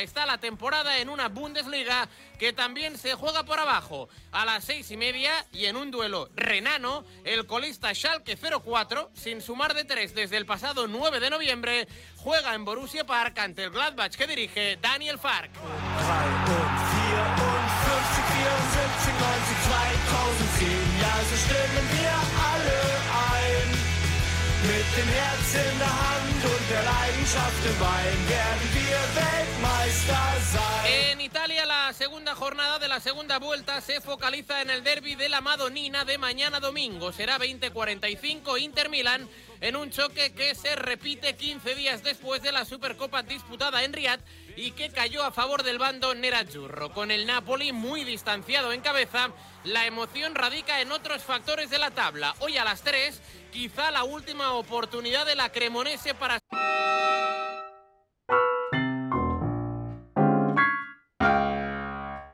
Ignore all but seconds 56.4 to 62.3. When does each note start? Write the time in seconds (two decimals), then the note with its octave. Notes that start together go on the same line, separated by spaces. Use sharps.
56.54 G4 D#5 E6
58.29 B4 A5 B5 C#6 E6 F6
58.72 C3 A6 C7 F#7
59.12 E1 B2 C6
59.41 A#1
60.16 D3 G#3 C4 C#4 F4 G4
60.56 C#6 F6 G6 G#6 B6 C7
61.20 C#2 F5 G5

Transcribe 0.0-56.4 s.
está la temporada en una Bundesliga que también se juega por abajo a las seis y media y en un duelo renano el colista Schalke 04 sin sumar de tres desde el pasado 9 de noviembre juega en Borussia Park ante el Gladbach que dirige Daniel Fark. Mit dem Herz in der Hand und der Leidenschaft im Bein werden wir Weltmeister sein. En Italia la segunda jornada de la segunda vuelta se focaliza en el derby de la Madonina de mañana domingo. Será 20:45 Inter Milan en un choque que se repite 15 días después de la Supercopa disputada en Riyadh y que cayó a favor del bando Nerazzurro. Con el Napoli muy distanciado en cabeza, la emoción radica en otros factores de la tabla. Hoy a las 3 quizá la última oportunidad de la Cremonese para